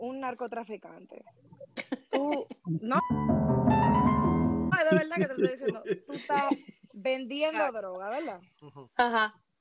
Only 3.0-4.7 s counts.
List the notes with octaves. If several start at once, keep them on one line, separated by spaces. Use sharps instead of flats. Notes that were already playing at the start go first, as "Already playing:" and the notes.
Already playing: B5
D2
E1
C3
E1 A5
D2 A#5
B5
E1 C6
E2
E1